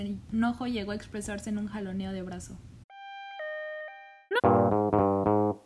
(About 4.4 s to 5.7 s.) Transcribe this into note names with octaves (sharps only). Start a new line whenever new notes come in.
G2 A#2
G#2
G#2
G2
G#2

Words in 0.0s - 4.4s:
enojo llegó a expresarse en un jaloneo de brazo. No